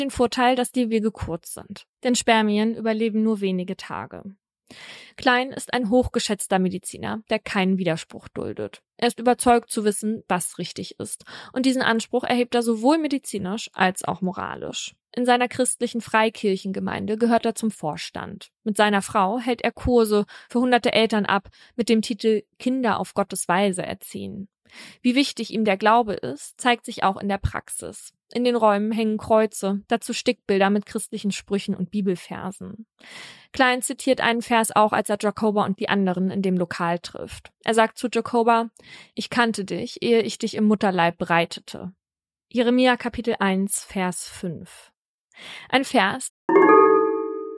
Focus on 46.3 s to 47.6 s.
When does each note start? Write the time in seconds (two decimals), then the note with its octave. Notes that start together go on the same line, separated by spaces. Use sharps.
46.49 E4
46.56 G4
46.62 D#4
46.69 A4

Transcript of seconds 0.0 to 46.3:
den Vorteil, dass die Wege kurz sind. Denn Spermien überleben nur wenige Tage. Klein ist ein hochgeschätzter Mediziner, der keinen Widerspruch duldet. Er ist überzeugt zu wissen, was richtig ist. Und diesen Anspruch erhebt er sowohl medizinisch als auch moralisch. In seiner christlichen Freikirchengemeinde gehört er zum Vorstand. Mit seiner Frau hält er Kurse für hunderte Eltern ab mit dem Titel Kinder auf Gottes Weise erziehen. Wie wichtig ihm der Glaube ist, zeigt sich auch in der Praxis. In den Räumen hängen Kreuze, dazu Stickbilder mit christlichen Sprüchen und Bibelversen. Klein zitiert einen Vers auch, als er Jacoba und die anderen in dem Lokal trifft. Er sagt zu Jacoba, ich kannte dich, ehe ich dich im Mutterleib bereitete. Jeremia Kapitel 1, Vers 5. Ein Vers,